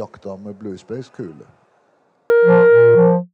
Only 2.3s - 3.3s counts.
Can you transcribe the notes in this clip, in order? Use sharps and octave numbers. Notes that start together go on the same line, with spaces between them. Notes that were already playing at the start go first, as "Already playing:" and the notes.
Already playing: A#4
F3
A#2
F3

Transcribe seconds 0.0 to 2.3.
jakter med bluespace-kule.